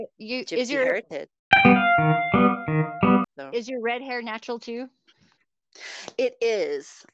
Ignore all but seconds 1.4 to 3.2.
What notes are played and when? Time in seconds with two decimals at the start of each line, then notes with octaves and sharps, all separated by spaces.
1.53 G5
1.65 G3 B3
1.76 F5
1.98 D#3
2.34 G3 B3
2.68 D#3
3.03 G3 B3